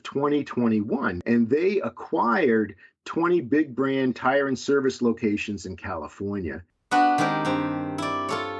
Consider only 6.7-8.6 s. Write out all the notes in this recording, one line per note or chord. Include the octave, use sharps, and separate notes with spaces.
B3 D4 F#4 B4
D#3 G#3 C4 G4 A#4
G2 C4
E4 D5
F4 A4 C#5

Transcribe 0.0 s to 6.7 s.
2021, and they acquired 20 big brand tire and service locations in California.